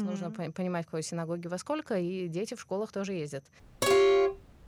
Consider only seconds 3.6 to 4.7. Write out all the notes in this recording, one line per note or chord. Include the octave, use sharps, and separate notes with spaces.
F4 G4 C#5